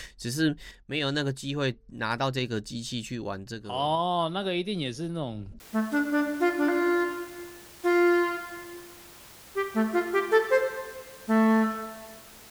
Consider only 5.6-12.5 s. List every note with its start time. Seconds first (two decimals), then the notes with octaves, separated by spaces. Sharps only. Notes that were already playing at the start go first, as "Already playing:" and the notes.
5.73 A3
5.92 D4
6.11 D4
6.40 F4
6.58 D4
6.69 F4
7.84 F4
9.55 G4
9.75 A3
9.93 F4
10.13 G4
10.31 A4
10.51 C5
11.28 A3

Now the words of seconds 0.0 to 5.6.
只是没有那个机会拿到这个机器去玩这个哦。那个一定也是那种